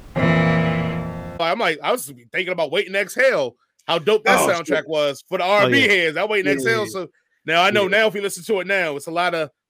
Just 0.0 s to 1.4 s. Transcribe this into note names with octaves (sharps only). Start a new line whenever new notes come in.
F2 A#2 E3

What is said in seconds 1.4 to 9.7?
I'm like, I was thinking about waiting to exhale. How dope that Oh, soundtrack shit. was for the R&B oh, yeah. heads. I waiting to Yeah, exhale. yeah. So now I know Yeah. now if you listen to it now, it's a lot of